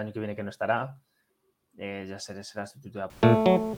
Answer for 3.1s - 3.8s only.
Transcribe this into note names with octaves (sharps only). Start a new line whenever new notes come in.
A#2 A3
F#3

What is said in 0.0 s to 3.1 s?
año que viene que no estará. Eh, ya será, sustituida